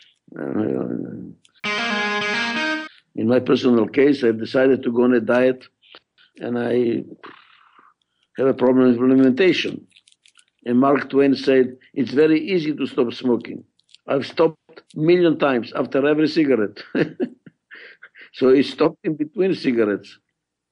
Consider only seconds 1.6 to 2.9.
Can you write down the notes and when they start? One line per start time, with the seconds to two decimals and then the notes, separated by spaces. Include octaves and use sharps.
1.65 G#3
1.78 A#3
1.90 G#3
2.21 G#3
2.33 A#3
2.56 D#4